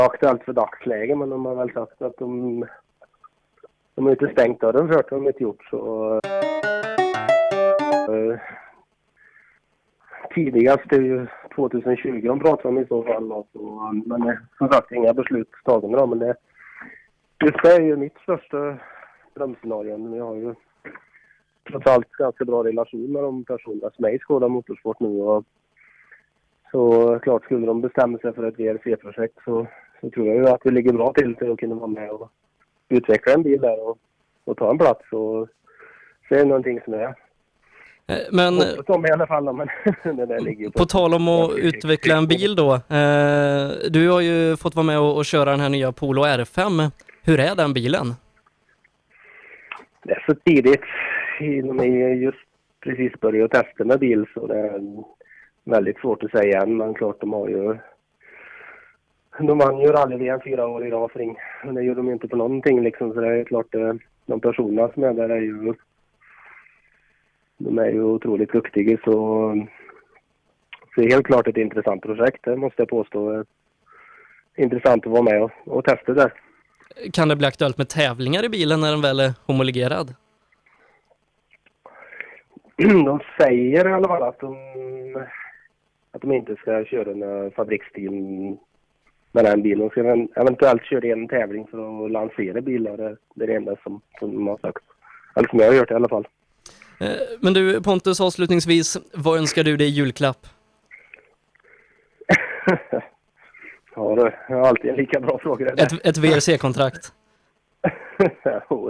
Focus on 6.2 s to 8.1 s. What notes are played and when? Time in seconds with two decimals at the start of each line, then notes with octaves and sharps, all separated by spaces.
6.24 G3
6.42 D#4
6.63 G#3
6.83 A3
6.98 F#4
7.14 A2
7.29 E5
7.51 G3
7.79 D4
7.92 G#5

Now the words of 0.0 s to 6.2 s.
aktuellt för dagsläge men de har väl sagt att de de har inte stängt dörren för det har de inte gjort så